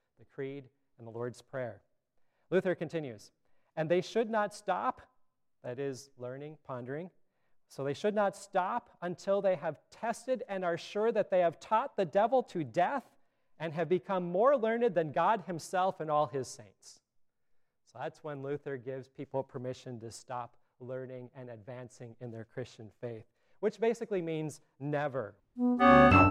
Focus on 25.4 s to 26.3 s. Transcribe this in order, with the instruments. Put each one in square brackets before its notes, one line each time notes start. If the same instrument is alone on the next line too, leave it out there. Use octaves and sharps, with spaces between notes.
[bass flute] B3
[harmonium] D2 C#4 G4 [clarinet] B3 [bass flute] C#5
[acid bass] F#2 [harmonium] C#3 [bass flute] D4 [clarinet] E6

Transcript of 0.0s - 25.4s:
the Creed, and the Lord's Prayer. Luther continues, and they should not stop, that is, learning, pondering. So they should not stop until they have tested and are sure that they have taught the devil to death and have become more learned than God himself and all his saints. That's when Luther gives people permission to stop learning and advancing in their Christian faith, which basically means never.